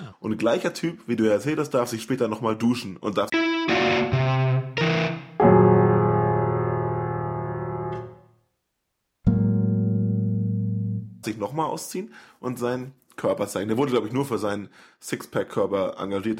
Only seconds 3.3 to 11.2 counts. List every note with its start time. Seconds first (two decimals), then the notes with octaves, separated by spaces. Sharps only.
3.34 E4
3.69 A#3 F4 F#4 D5 F5
4.13 C3
4.78 E3 A#4
5.40 D#1 F#2 F#3 G#4
9.27 A2 F#3 G#3 A#3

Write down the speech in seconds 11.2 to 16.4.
sich nochmal ausziehen und seinen Körper zeigen. Der wurde, glaube ich, nur für seinen Sixpack-Körper engagiert.